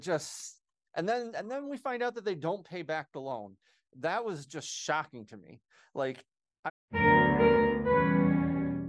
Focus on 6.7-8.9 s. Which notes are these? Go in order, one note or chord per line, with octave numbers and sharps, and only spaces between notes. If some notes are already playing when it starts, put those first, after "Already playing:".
D2 D3 F#3 B3 A#4
A#4
E2 B2 G3 C#4 B4